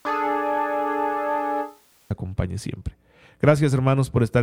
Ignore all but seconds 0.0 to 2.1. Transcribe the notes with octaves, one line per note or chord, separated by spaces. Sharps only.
D4 G#4 A4